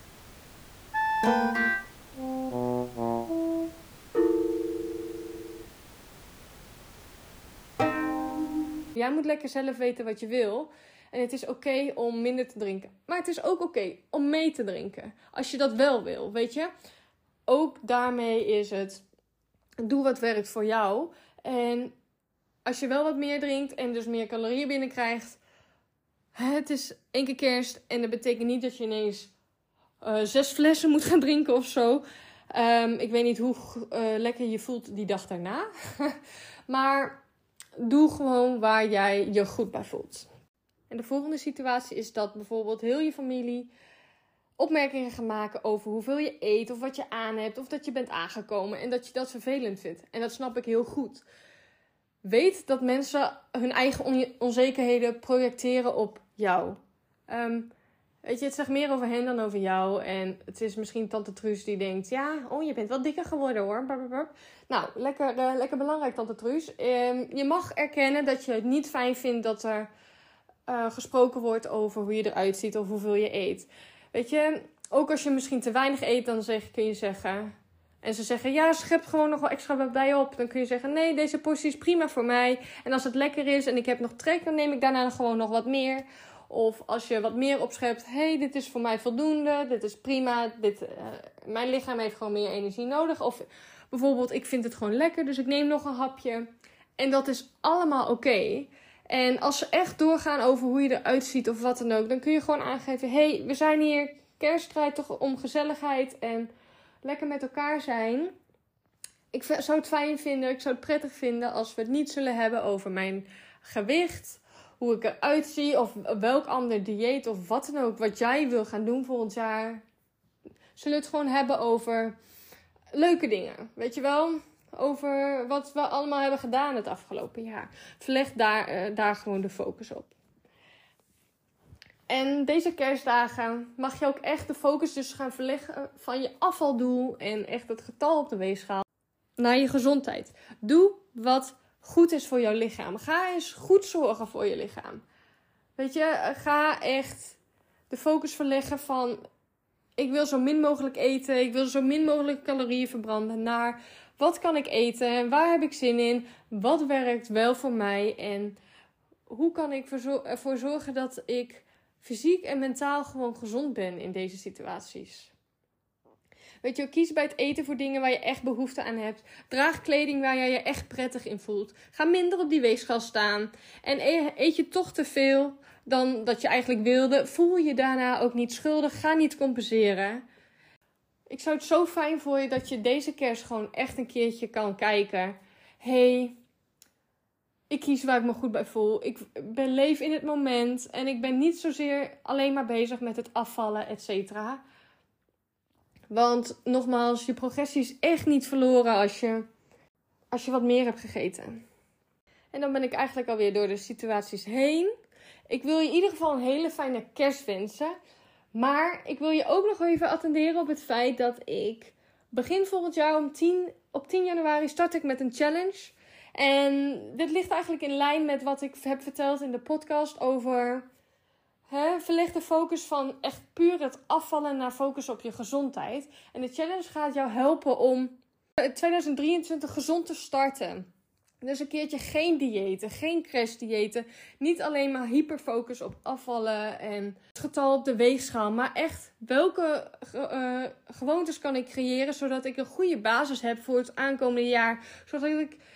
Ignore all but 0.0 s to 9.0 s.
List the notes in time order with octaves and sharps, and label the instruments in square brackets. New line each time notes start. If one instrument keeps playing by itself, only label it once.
[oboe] A5
[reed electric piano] A3 A#3 [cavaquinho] B4 G5
[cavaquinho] F4 [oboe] G4
[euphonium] C4
B2
A#2
E4
[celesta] E4 F4 A4 A#4
[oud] C4 D#4